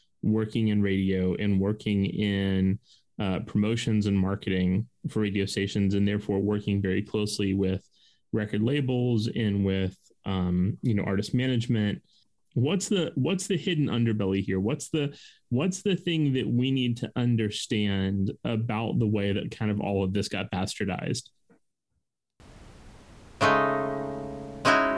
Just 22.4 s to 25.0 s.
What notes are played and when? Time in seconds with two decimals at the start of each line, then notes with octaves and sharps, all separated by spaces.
23.41 C#3 G#3 A3 D#4
24.65 G#3 C#4 D#4 E4 F#4